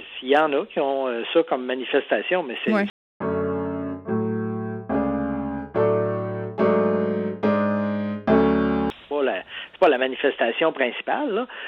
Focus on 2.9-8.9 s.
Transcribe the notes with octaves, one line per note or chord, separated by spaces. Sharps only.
F#2 D3 A3 C#4
A2 F#3 A3
D2 C#3 G#3 D4 G#4
A2 F#3 A3 D4 A4
G#2 F#3 A3 D4 G#4
G#2 G#3 D4 G#4
D2 D3 F#3 A3 C#4